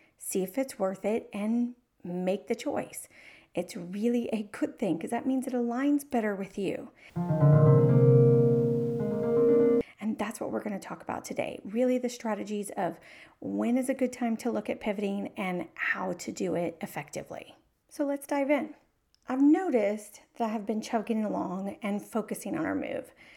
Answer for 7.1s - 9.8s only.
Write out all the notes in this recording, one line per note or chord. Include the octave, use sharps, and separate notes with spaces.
F3
D#3
D3
A#2
C3
G#3
A#3
G#3
A#3
A#3
C4
D4
D4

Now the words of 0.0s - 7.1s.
see if it's worth it and make the choice it's really a good thing because that means it aligns better with you.